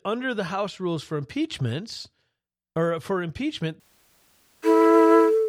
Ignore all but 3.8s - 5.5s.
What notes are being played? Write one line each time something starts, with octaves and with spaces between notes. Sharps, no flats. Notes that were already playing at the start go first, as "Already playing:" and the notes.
E4 A4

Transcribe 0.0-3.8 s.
under the House rules for impeachments, or for impeachment,